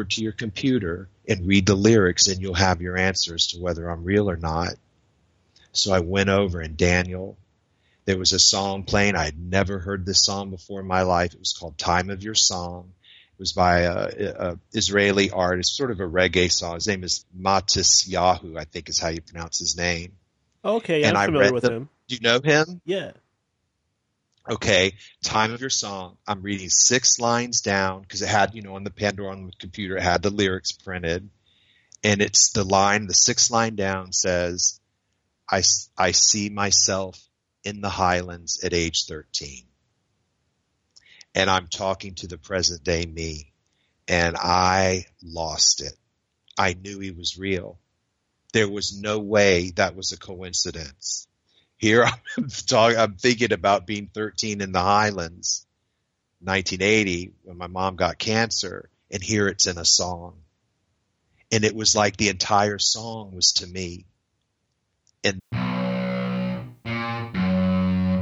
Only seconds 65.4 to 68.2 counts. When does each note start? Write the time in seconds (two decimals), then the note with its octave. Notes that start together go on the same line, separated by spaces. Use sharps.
65.53 B1
66.86 A#2
67.34 F#2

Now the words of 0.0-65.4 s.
to your computer and read the lyrics and you'll have your answers to whether I'm real or not. So I went over and Daniel, there was a song playing. I had never heard this song before in my life. It was called Time of Your Song. It was by a, a Israeli artist, sort of a reggae song. His name is Matisyahu, I think is how you pronounce his name. Okay, yeah, and I'm familiar with the- him. Do you know him? Yeah. Okay, time of your song. I'm reading six lines down because it had, you know, on the Pandora on the computer, it had the lyrics printed. And it's the line, the sixth line down says, I, I see myself in the Highlands at age 13. And I'm talking to the present day me. And I lost it. I knew he was real. There was no way that was a coincidence. Here I'm talking, I'm thinking about being 13 in the Highlands, 1980, when my mom got cancer, and here it's in a song. And it was like the entire song was to me. And